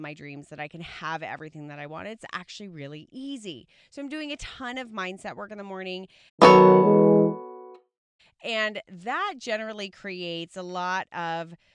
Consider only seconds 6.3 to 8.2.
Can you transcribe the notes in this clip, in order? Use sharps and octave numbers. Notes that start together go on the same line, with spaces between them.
D#3 F#3 B3 F#4 A4 C#5
E3 G#3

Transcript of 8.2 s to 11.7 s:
and that generally creates a lot of